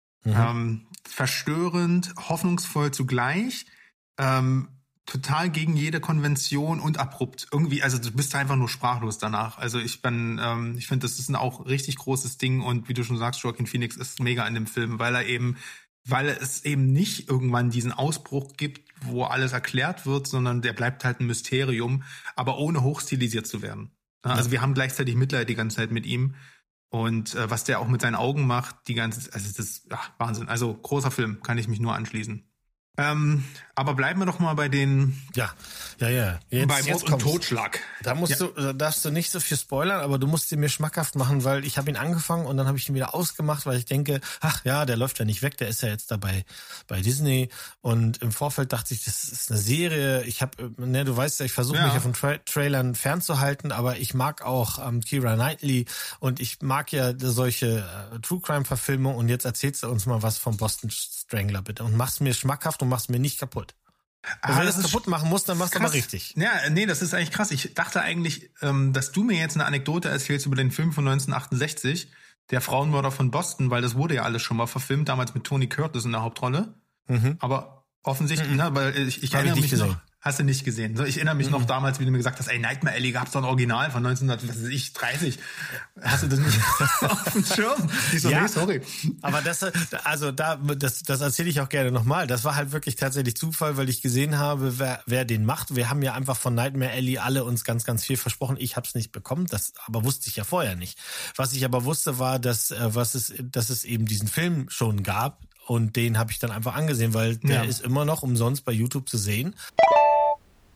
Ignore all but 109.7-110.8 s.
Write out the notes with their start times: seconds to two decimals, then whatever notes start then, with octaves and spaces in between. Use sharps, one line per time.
109.79 E5
109.83 G5
109.88 B5
109.92 D5
109.96 A5